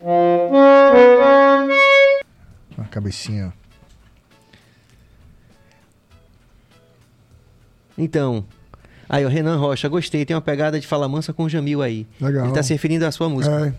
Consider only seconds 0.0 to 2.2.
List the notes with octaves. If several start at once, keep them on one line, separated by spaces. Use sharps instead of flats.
F3
C#4
B3
C#4
C#5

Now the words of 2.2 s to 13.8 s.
Uma cabecinha. Então, Aí, o Renan Rocha, gostei, tem uma pegada de fala mansa com o Jamil aí. Legal. Ele tá se referindo à sua música.